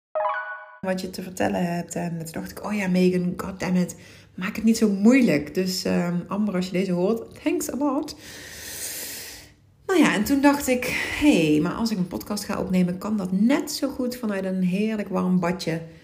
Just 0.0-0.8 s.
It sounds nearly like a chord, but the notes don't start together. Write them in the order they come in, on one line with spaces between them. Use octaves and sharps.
D#5 G#5 B5 C#6 F#6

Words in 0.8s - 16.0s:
wat je te vertellen hebt. En toen dacht ik, oh ja, Megan, goddammit, maak het niet zo moeilijk. Dus um, Amber, als je deze hoort, thanks a lot. Nou ja, en toen dacht ik, hé, hey, maar als ik een podcast ga opnemen, kan dat net zo goed vanuit een heerlijk warm badje.